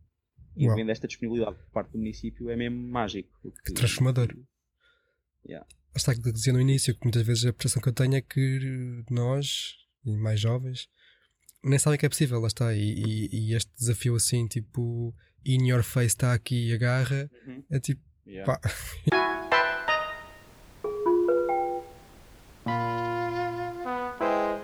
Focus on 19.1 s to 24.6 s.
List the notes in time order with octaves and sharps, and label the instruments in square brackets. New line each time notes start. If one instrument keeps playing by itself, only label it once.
[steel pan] E4 F#4 G#5
B4 E5 G5 A5 C6
D#5 A#5
[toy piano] G#4
F4
B4
G5
[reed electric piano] A#2 B5 [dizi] F4
[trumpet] B3
[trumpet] G#3 [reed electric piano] E4 B4 C5 [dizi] G5